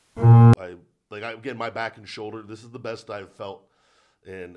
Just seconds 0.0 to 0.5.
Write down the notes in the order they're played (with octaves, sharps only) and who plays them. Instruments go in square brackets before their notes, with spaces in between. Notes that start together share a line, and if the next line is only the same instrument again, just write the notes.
[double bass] A#2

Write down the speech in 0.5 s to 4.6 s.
I like I, again my back and shoulder. This is the best I've felt in